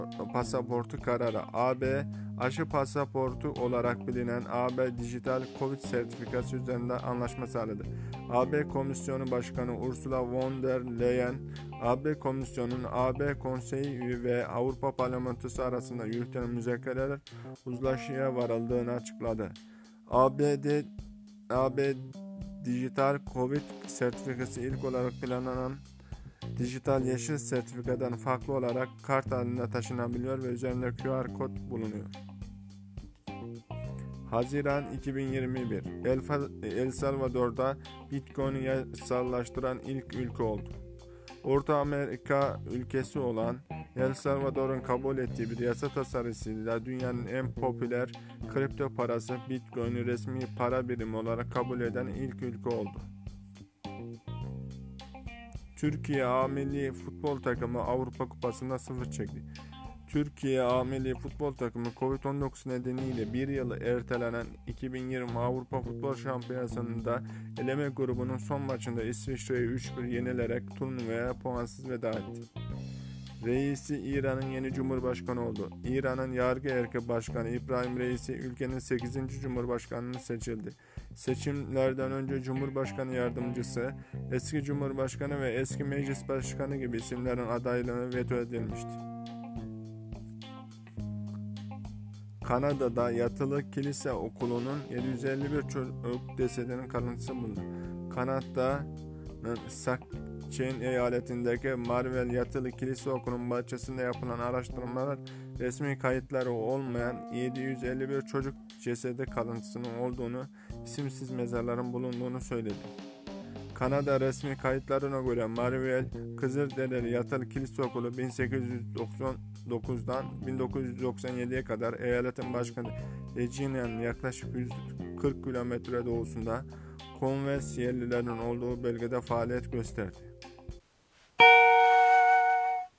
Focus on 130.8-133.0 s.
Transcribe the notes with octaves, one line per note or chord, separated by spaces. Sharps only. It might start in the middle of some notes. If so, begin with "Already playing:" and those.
A#4 F#5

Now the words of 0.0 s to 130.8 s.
pasaportu kararı AB aşı pasaportu olarak bilinen AB dijital Covid sertifikası üzerinde anlaşma sağladı. AB Komisyonu Başkanı Ursula von der Leyen, AB Komisyonu'nun AB Konseyi ve Avrupa Parlamentosu arasında yürütülen müzakereler uzlaşıya varıldığını açıkladı. ABD AB dijital Covid sertifikası ilk olarak planlanan dijital yeşil sertifikadan farklı olarak kart halinde taşınabiliyor ve üzerinde QR kod bulunuyor. Haziran 2021 El Salvador'da Bitcoin'i yasallaştıran ilk ülke oldu. Orta Amerika ülkesi olan El Salvador'un kabul ettiği bir yasa tasarısıyla dünyanın en popüler kripto parası Bitcoin'i resmi para birimi olarak kabul eden ilk ülke oldu. Türkiye A Milli Futbol Takımı Avrupa Kupası'nda sıfır çekti. Türkiye A Milli Futbol Takımı Covid-19 nedeniyle bir yılı ertelenen 2020 Avrupa Futbol Şampiyonası'nda eleme grubunun son maçında İsviçre'yi 3-1 yenilerek turnuvaya puansız veda etti. Reisi İran'ın yeni cumhurbaşkanı oldu. İran'ın yargı erki başkanı İbrahim Reisi ülkenin 8. cumhurbaşkanını seçildi. Seçimlerden önce cumhurbaşkanı yardımcısı, eski cumhurbaşkanı ve eski meclis başkanı gibi isimlerin adaylığı veto edilmişti. Kanada'da yatılı kilise okulunun 751 çocuk cesedinin kalıntısı bulundu. Kanada'nın Saskatchewan eyaletindeki Marvel Yatılı Kilise Okulu'nun bahçesinde yapılan araştırmalar resmi kayıtları olmayan 751 çocuk cesedi kalıntısının olduğunu, isimsiz mezarların bulunduğunu söyledi. Kanada resmi kayıtlarına göre Marvel Kızılderili Yatılı Kilise Okulu 1899'dan 1997'ye kadar eyaletin başkenti Reginia'nın yaklaşık 140 kilometre doğusunda Konves yerlilerinin olduğu bölgede faaliyet gösterdi.